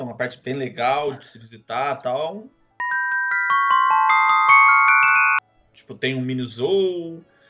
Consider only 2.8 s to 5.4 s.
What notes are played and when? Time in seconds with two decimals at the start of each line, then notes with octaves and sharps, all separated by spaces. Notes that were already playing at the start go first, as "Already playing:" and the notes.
Already playing: B5 A#6
2.91 G6
3.12 G6
3.31 F6 B6
3.50 C#6
3.71 C6
3.90 A5
4.09 D#6 C7
4.29 D#6
4.49 C#6 C#7
4.69 F6
4.88 F#6 D7
5.03 E7
5.08 F#6
5.16 D#7